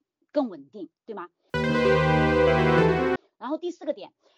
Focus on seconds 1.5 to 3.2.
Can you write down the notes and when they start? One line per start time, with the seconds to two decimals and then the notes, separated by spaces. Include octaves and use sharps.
1.54 D#2 B4
1.64 C5
1.70 D#3
1.75 B4
1.85 D#3 G4
2.00 D#3
2.16 D#2
2.31 D#2
2.47 D#2 E4
2.57 F#4
2.63 D#3
2.68 G4
2.78 E3 A4
2.88 F#4
2.99 C4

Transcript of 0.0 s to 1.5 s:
更稳定，对吗？